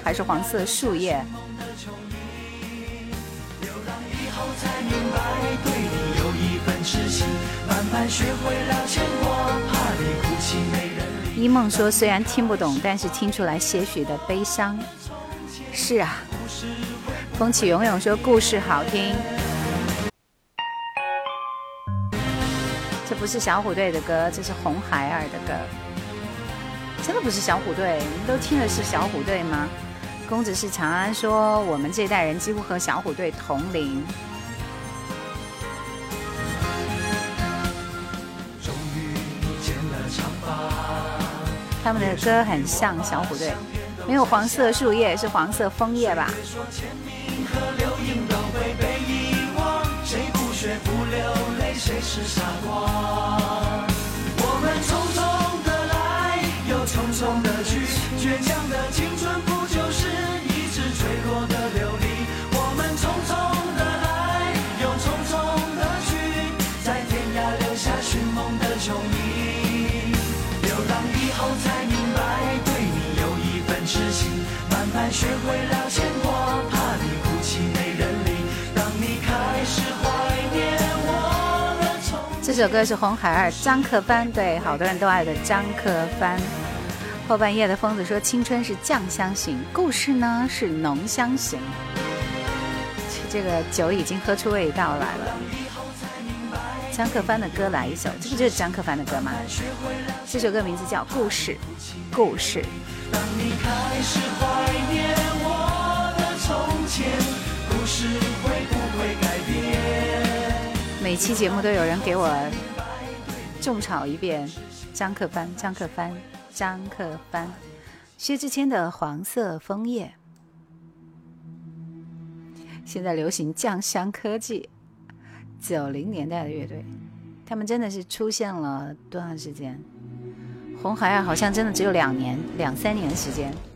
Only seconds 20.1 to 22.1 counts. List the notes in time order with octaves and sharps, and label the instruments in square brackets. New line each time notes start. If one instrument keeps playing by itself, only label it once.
[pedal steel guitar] A#5
[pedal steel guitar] F#4 G#5 [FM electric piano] C#5
[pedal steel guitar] C6 D6
[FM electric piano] G2